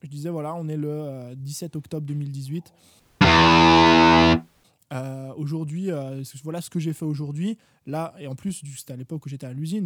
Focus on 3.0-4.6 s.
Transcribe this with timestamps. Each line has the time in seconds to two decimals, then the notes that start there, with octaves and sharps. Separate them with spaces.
3.21 E2 G2